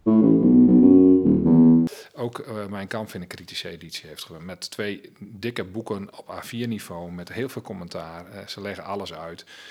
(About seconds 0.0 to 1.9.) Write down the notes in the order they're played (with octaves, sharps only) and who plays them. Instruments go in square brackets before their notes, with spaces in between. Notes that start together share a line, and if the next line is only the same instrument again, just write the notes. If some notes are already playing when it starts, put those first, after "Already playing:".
[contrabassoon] A2
A1
B1
B1
F#2
D#1
E2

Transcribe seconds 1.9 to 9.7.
ook eh, Mijn Kamp in een kritische editie heeft gedaan. Met twee dikke boeken op A4-niveau, met heel veel commentaar. Eh, ze leggen alles uit.